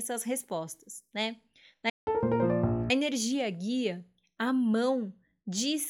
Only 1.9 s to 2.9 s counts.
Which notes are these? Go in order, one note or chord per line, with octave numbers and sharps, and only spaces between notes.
A4
A#4
A#2 C5
A#4
F3 C5
D5
A#1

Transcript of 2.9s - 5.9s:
energia guia, a mão diz